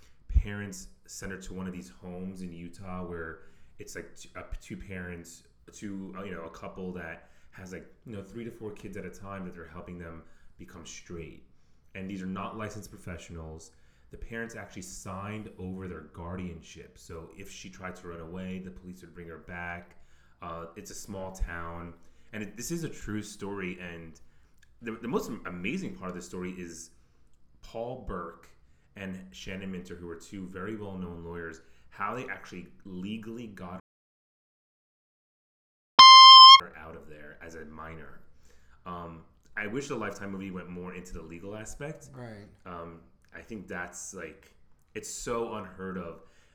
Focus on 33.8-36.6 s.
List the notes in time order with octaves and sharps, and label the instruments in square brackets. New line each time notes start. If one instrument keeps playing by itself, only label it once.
[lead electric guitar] C6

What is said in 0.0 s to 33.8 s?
Parents send her to one of these homes in Utah where it's like two, uh, two parents, two uh, you know, a couple that has like you know three to four kids at a time that they're helping them become straight. And these are not licensed professionals. The parents actually signed over their guardianship. So if she tried to run away, the police would bring her back. Uh, it's a small town, and it, this is a true story. And the, the most amazing part of the story is Paul Burke and Shannon Minter, who are two very well known lawyers, how they actually legally got